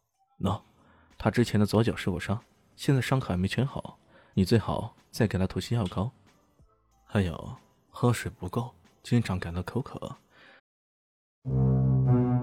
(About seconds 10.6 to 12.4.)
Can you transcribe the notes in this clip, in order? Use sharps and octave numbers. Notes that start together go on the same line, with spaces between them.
C2
B2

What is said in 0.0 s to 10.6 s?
：“喏，他之前的左脚受过伤，现在伤口还没全好，你最好再给他涂些药膏。还有，喝水不够，经常感到口渴。”